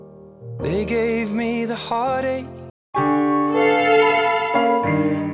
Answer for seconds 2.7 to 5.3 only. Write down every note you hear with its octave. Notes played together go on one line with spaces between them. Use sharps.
D3 G4 G#5 C#6
A4 B4 F5
B5
A#3 C#4 F5
G2 D#3 C7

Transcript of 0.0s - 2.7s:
They gave me the heartache,